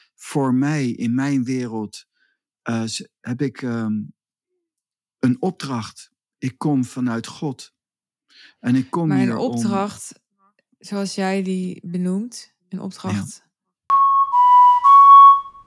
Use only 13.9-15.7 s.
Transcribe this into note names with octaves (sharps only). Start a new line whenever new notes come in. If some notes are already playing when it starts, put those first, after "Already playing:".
Already playing: C#6
B5
C#6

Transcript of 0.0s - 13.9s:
voor mij, in mijn wereld, uh, heb ik um, een opdracht. Ik kom vanuit God. En ik kom maar hier een opdracht, om... zoals jij die benoemt, een opdracht ja.